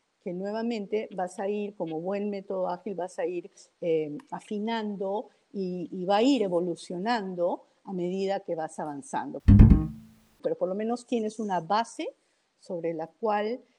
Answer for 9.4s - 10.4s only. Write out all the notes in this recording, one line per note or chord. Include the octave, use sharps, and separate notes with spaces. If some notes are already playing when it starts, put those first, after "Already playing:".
G2
A2
D#3